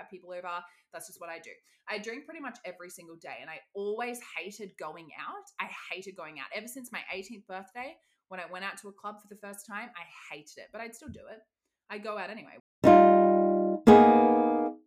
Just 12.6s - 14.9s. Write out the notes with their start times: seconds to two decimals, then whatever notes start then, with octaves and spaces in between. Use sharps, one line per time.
12.84 G3 D#4 F4
13.87 A#3 B3 D#4 G#4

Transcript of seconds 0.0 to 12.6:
have people over. That's just what I do. I drink pretty much every single day, and I always hated going out. I hated going out. Ever since my 18th birthday, when I went out to a club for the first time, I hated it, but I'd still do it. I go out anyway.